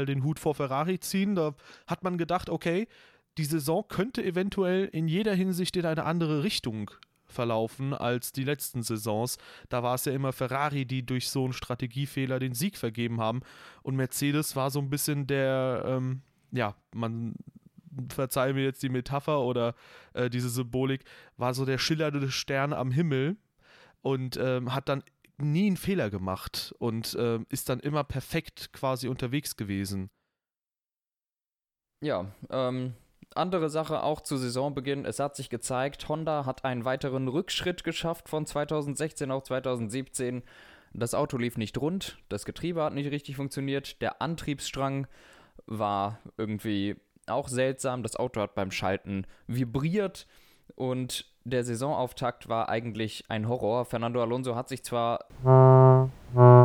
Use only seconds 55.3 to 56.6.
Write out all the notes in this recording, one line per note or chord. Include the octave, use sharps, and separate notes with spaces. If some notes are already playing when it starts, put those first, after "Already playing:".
C3
B2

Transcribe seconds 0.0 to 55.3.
den Hut vor Ferrari ziehen. Da hat man gedacht, okay, die Saison könnte eventuell in jeder Hinsicht in eine andere Richtung verlaufen als die letzten Saisons. Da war es ja immer Ferrari, die durch so einen Strategiefehler den Sieg vergeben haben. Und Mercedes war so ein bisschen der, ähm, ja, man verzeihe mir jetzt die Metapher oder äh, diese Symbolik, war so der schillernde Stern am Himmel und ähm, hat dann nie einen Fehler gemacht und äh, ist dann immer perfekt quasi unterwegs gewesen. Ja, ähm, andere Sache auch zu Saisonbeginn. Es hat sich gezeigt, Honda hat einen weiteren Rückschritt geschafft von 2016 auf 2017. Das Auto lief nicht rund, das Getriebe hat nicht richtig funktioniert, der Antriebsstrang war irgendwie auch seltsam. Das Auto hat beim Schalten vibriert und der Saisonauftakt war eigentlich ein Horror. Fernando Alonso hat sich zwar